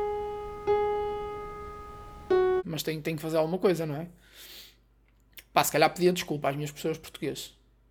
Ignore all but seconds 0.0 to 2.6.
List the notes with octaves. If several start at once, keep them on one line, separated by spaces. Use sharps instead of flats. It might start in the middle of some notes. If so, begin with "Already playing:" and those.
Already playing: G#4
G#4
F#4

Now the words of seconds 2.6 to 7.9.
Mas tenho, tenho que fazer alguma coisa, não é? Pá, se calhar pedia desculpa às minhas pessoas portuguesas.